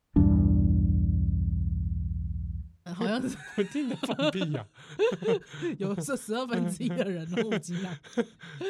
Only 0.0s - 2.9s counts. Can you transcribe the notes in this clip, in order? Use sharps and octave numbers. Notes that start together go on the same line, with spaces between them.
B1 E2 G2 D4